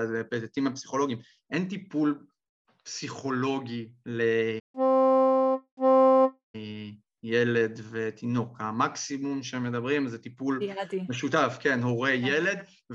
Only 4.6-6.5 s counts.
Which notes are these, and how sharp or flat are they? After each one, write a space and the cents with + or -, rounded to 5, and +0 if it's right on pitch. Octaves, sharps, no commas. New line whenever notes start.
C4 +10
C4 +10